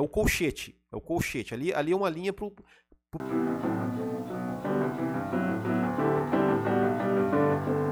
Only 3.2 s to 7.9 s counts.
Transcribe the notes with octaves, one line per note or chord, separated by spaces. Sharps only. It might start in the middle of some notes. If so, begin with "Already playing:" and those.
Already playing: C2
C3 E3 B3 E4
A1
A2 F#3 C4
B2
A3 C4
B1
B2 F#3
D2
D3 G3 B3 F#4
C2
C3 E3
G2
F#3 C4 E4
A2
F#3 B3 E4
D2
D3 A3 E4 G4
E2
D3 G3 C4 E4
A2
G3 B3 F#4
B1
B2 G3 B3
G2
D3 A3 D4
G1
D3 A3 C4